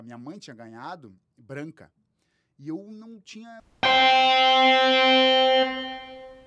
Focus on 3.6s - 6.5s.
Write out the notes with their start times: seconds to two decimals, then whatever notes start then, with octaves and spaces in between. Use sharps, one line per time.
3.84 C5 G5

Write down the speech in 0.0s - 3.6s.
a minha mãe tinha ganhado, branca. E eu não tinha